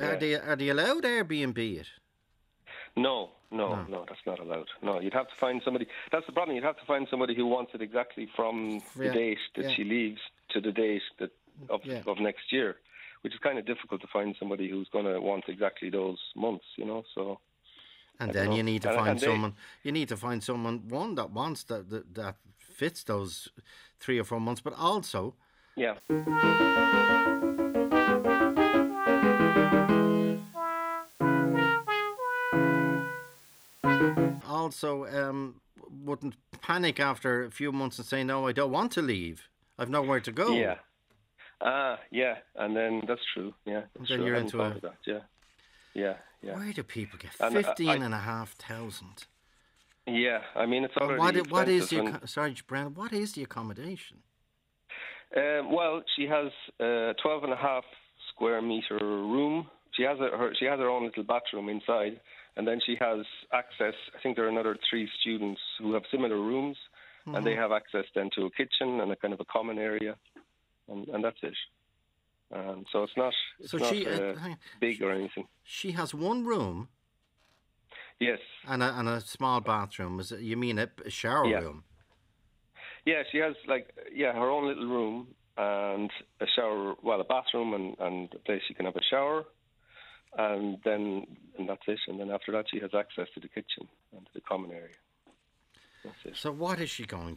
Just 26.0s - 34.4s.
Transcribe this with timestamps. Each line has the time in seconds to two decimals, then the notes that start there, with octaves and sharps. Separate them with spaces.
26.10 D#3
26.27 D#3 A#4
26.43 E3 G#3
26.60 C#4 E4
26.76 A#3 C#4
26.92 G#3 B3
27.09 A#3 C#4
27.25 C#4 E4
27.42 C#4 E4
27.58 C#4 E4
27.74 A#3 C#4
27.91 B3 D#4 G4
28.07 G#3 B3
28.24 A#3 C#4 G4
28.40 C#4 E4
28.56 D#4 G4 G#4
28.73 C#4 E4
28.90 G4
29.06 A#3 C#4
29.22 G#3 B3
29.39 E3 G#3
29.56 D#3 G3
29.72 D#3 G3
29.89 E3 G#3
30.55 E4
31.20 C#3 E3 B4
31.53 A#4
31.87 G#4
32.19 B4
32.52 C#3 E3
33.84 C#3 B4
34.00 D#3
34.17 C#3 E3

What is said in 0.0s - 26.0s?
are they are they allowed Airbnb it? No, no, no, no, that's not allowed. No, you'd have to find somebody. That's the problem. You'd have to find somebody who wants it exactly from the date that yeah. she leaves to the date that of yeah. of next year, which is kind of difficult to find somebody who's going to want exactly those months. You know, so. And then you need to and, find and someone. They, you need to find someone one that wants that, that that fits those three or four months, but also, yeah,